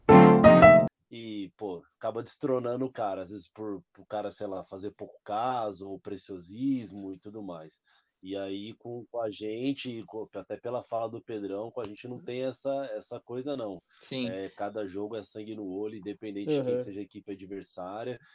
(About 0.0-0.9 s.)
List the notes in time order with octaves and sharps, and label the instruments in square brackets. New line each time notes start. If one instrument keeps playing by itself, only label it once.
[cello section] D3 F#3 A3 C4 F4 [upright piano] A4
[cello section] C3 F3 A#3 D#4 [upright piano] D#5
[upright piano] E5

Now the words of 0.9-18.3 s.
e, pô, acaba destronando o cara, às vezes por o cara, sei lá, fazer pouco caso, ou preciosismo e tudo mais. E aí, com, com a gente, com- até pela fala do Pedrão, com a gente não tem essa, essa coisa, não. Sim. É, cada jogo é sangue no olho, independente de quem Uhum. seja a equipe adversária,